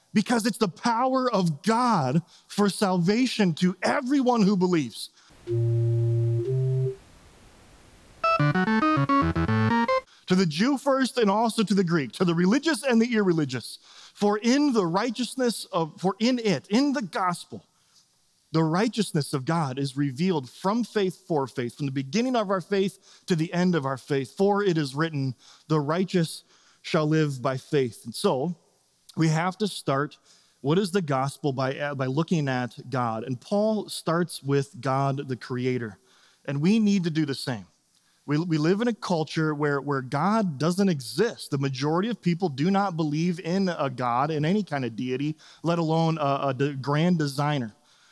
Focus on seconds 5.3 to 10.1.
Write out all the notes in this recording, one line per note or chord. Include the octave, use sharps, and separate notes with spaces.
A#2
C3
E5
D3
F#3
A3
D#4
C#3
C#4
E2
E2
A2
A#3
C5